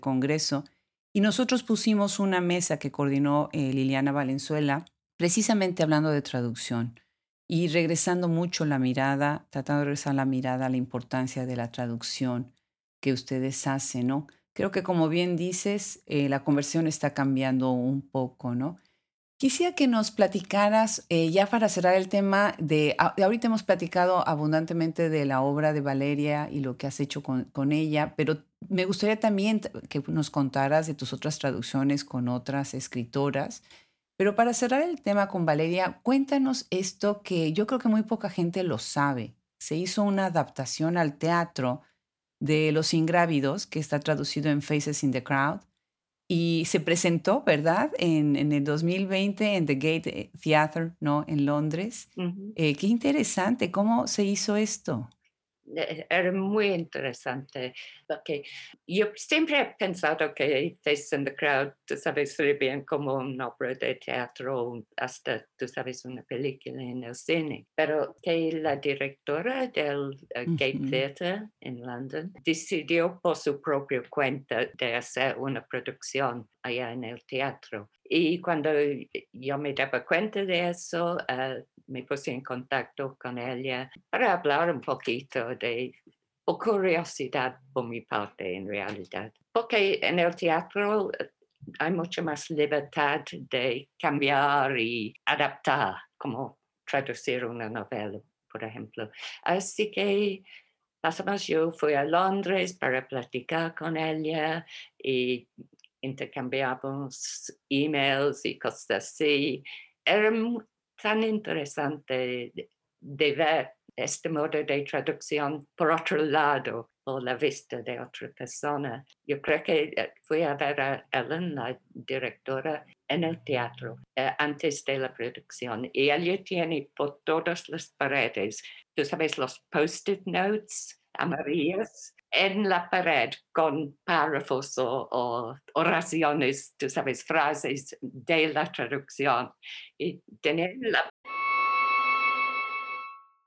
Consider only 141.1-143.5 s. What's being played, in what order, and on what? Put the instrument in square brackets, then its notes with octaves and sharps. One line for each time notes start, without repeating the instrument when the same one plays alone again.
[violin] C#6 E6